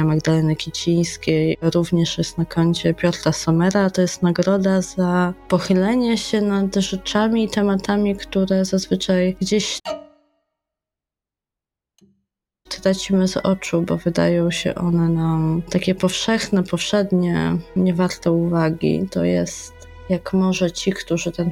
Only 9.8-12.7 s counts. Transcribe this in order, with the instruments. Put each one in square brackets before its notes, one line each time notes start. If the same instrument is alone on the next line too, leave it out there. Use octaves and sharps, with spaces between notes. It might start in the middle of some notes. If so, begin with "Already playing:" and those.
[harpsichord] D4 D#5 E5 F#5 A#5